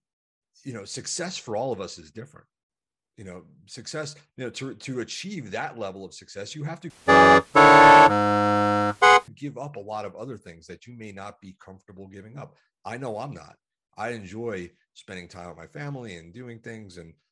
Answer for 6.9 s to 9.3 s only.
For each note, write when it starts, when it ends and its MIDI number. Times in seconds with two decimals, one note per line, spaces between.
7.08 7.38 42
7.08 7.38 52
7.08 7.38 68
7.08 7.38 74
7.56 8.06 50
7.56 8.06 51
7.56 8.06 62
7.56 8.06 64
7.56 8.06 69
7.56 8.06 73
8.08 8.90 44
9.02 9.16 68
9.02 9.16 71
9.02 9.16 78
9.02 9.16 84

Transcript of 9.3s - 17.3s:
give up a lot of other things that you may not be comfortable giving up. I know i'm not. I enjoy spending time with my family and doing things and